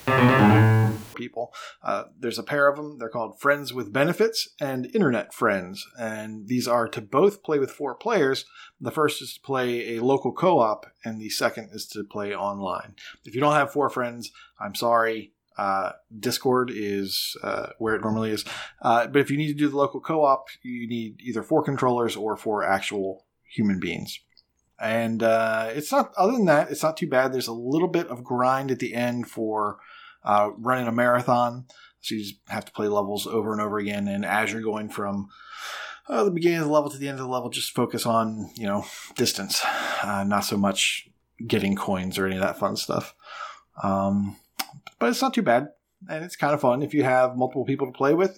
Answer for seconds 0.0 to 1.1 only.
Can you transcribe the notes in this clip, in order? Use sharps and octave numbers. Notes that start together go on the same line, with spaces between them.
C3
B2
C3
G#2
A2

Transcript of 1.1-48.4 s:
people. Uh, there's a pair of them. They're called Friends with Benefits and Internet Friends, and these are to both play with four players. The first is to play a local co-op, and the second is to play online. If you don't have four friends, I'm sorry. Uh, Discord is uh, where it normally is. Uh, but if you need to do the local co-op, you need either four controllers or four actual human beings. And uh, it's not. Other than that, it's not too bad. There's a little bit of grind at the end for uh, running a marathon, so you just have to play levels over and over again. And as you're going from uh, the beginning of the level to the end of the level, just focus on you know distance, uh, not so much getting coins or any of that fun stuff. Um, but it's not too bad, and it's kind of fun if you have multiple people to play with.